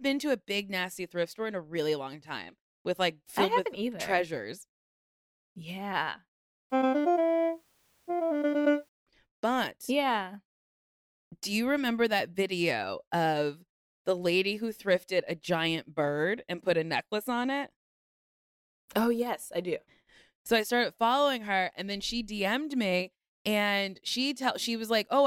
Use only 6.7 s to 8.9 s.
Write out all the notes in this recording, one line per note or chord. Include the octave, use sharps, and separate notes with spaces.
C4
C4
D4
F4
E4
F4
E4
D4
D4
D4
D4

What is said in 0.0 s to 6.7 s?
been to a big nasty thrift store in a really long time with like filled with either. treasures. Yeah.